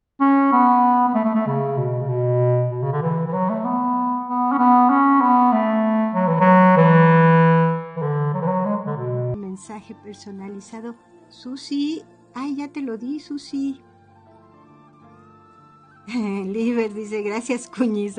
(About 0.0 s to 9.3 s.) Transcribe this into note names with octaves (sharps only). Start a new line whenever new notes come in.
C#4
B3
B3
A3
A3
A3
C#3
B2
C#3
B2
B2
C#3
D3
E3
E3
F#3
A3
B3
B3
C#4
B3
C#4
B3
A3
F#3
E3
F#3
E3
E3
D3
F#3
E3
F#3
G#3
D3
B2